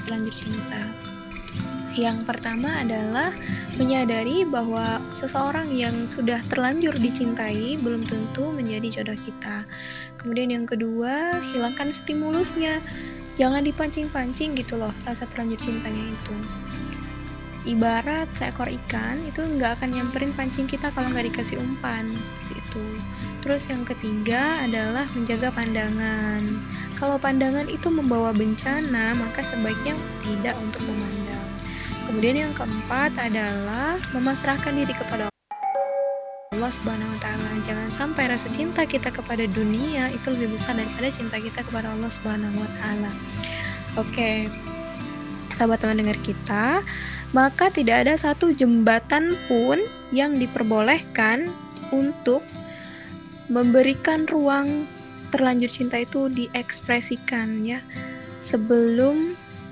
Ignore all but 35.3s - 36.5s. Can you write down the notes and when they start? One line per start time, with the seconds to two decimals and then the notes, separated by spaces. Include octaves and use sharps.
35.51 G#5
35.63 G5
35.75 C#5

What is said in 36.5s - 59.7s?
Allah Subhanahu Wa Taala jangan sampai rasa cinta kita kepada dunia itu lebih besar daripada cinta kita kepada Allah Subhanahu Wa Taala oke sahabat teman dengar kita maka tidak ada satu jembatan pun yang diperbolehkan untuk memberikan ruang terlanjur cinta itu diekspresikan ya sebelum